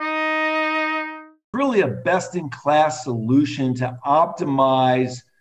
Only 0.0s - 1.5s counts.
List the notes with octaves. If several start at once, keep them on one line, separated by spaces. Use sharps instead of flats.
D#4 D#5